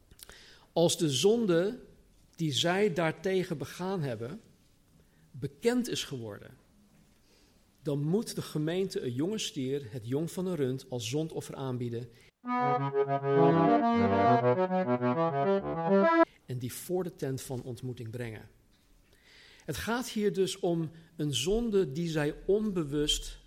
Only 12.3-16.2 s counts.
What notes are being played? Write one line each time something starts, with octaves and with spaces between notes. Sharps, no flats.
B3
C#3
C#3
C#3
C#3
C#3
E3
G2
A#3
A#3
G2
A#3
B2
B2
F#3
F#3
B2
B2
E3
C#3
G3
D2
E3
G3
E4